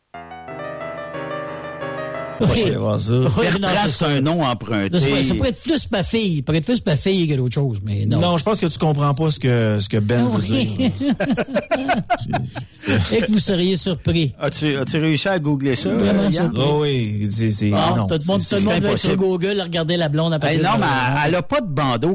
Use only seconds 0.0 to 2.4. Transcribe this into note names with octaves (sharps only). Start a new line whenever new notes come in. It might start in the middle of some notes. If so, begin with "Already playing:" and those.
E2 F5
F#5
C3 D#3 E5
D5
D#5
E2 E5
D5
C3 D#3 C#5
D5
E2
D5
C3 D#3 C#5
D#5
E2 E5